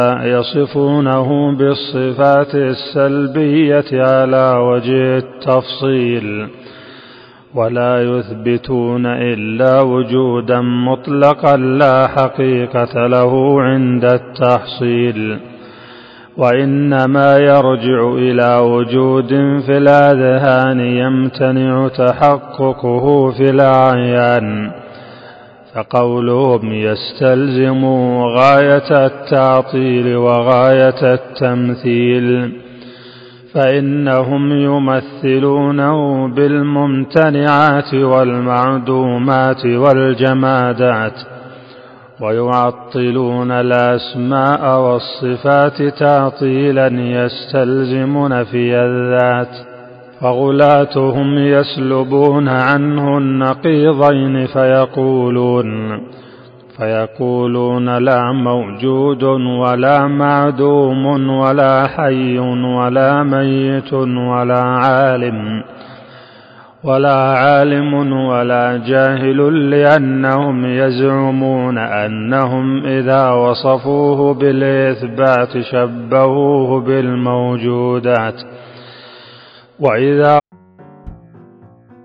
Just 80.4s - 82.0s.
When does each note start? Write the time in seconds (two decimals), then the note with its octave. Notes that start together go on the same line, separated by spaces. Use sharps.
80.52 F#2
80.79 D3 G3 A#3 C#4
81.07 A#1 E3
81.34 A#2 G3 B3
81.62 A#1
81.89 A#2 B3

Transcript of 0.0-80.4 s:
يصفونه بالصفات السلبية على وجه التفصيل. ولا يثبتون إلا وجودا مطلقا لا حقيقة له عند التحصيل. وإنما يرجع إلى وجود في الأذهان يمتنع تحققه في الأعيان. فقولهم يستلزم غاية التعطيل وغاية التمثيل. فإنهم يمثلونه بالممتنعات والمعدومات والجمادات. ويعطلون الأسماء والصفات تعطيلا يستلزم نفي الذات فغلاتهم يسلبون عنه النقيضين فيقولون فيقولون لا موجود ولا معدوم ولا حي ولا ميت ولا عالم. ولا عالم ولا جاهل لأنهم يزعمون أنهم إذا وصفوه بالإثبات شبهوه بالموجودات. وإذا